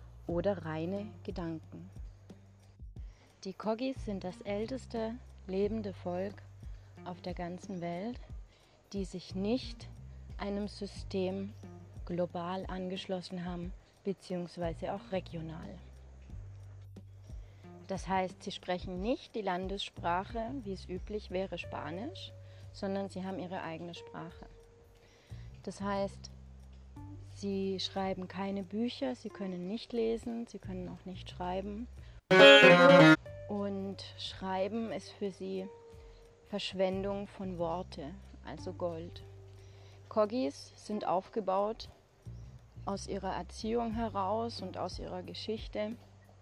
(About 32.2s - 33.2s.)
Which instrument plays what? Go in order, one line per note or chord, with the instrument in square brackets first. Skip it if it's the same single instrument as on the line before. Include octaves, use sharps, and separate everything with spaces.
[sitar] F#3
[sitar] G#3 [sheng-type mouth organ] C#4
[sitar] F#3 [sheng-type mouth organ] C4
[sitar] F3
[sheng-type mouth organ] C4
[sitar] F3 [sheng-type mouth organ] C#4
[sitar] D#3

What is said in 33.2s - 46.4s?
Und Schreiben ist für sie Verschwendung von Worte, also Gold. Kogis sind aufgebaut aus ihrer Erziehung heraus und aus ihrer Geschichte,